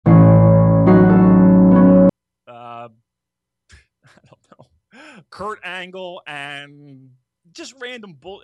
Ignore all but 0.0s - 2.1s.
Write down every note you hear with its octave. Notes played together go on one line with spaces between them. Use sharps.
A1 C#4 C7
F#3 C#4 D#4 F#4 F#5 C7
A4
B3 C#4